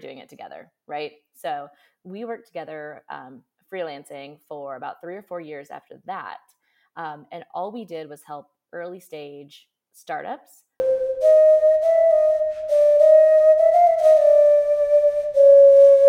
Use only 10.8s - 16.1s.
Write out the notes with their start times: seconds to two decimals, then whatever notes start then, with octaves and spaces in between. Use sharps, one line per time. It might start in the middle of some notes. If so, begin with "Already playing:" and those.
Already playing: C5
11.22 D#5
11.82 E5
12.11 D#5
12.70 D5
12.99 D#5
13.58 E5
13.73 F5
13.87 E5
13.98 E5
14.02 D#5
14.17 D5
15.35 C#5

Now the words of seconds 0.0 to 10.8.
doing it together, right? So we worked together um, freelancing for about three or four years after that. Um, and all we did was help early stage startups